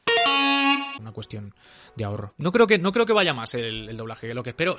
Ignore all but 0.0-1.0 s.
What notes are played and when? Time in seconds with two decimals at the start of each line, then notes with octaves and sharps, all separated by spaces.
0.08 A#4
0.17 F5
0.26 C#4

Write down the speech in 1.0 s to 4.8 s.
una cuestión de ahorro. No creo que no creo que vaya más el, doblaje que lo que espero, o